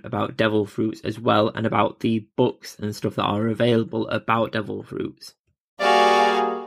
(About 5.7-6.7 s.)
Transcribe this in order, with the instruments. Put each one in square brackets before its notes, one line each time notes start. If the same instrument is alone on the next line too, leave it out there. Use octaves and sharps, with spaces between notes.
[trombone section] G3 A#3 G#4 [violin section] F#4 F5 G#5 [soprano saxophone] D5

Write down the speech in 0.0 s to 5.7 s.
about devil fruits as well, and about the books and stuff that are available about devil fruits.